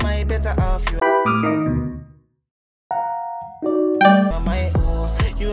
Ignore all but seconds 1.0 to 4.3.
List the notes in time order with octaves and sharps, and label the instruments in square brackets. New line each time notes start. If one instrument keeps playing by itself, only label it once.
[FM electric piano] E4 G4 B4 G5 B5
A2 D6 D#6 F6
D#3 D#4 D#5
D2 B2
[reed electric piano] F5 F#5 A#5
D#4 F#4 D5
[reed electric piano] G3 A3 [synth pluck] D5 G5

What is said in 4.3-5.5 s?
are my all. You